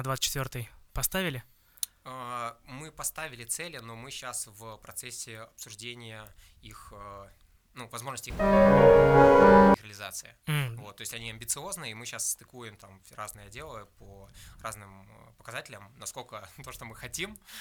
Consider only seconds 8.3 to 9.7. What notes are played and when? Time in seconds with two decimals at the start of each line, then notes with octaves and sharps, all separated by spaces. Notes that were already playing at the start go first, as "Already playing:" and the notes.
8.39 G3 D#5
8.53 C#5
8.65 C#3 B4
8.77 A#4 C#5
8.89 C#3
9.14 C#4 G#4 B4
9.32 B4
9.39 G3 A#4 C#5